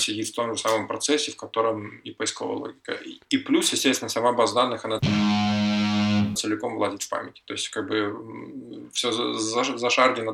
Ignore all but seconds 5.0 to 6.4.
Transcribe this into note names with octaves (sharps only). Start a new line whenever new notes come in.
D#2 G#2